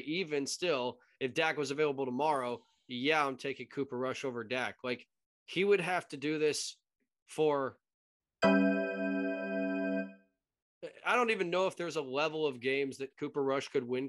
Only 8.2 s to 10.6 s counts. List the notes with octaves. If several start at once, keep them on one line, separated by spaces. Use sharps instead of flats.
G3 C#4 B4 E5 G6 D#7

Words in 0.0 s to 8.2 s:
even still, if Dak was available tomorrow, yeah, I'm taking Cooper Rush over Dak. Like he would have to do this for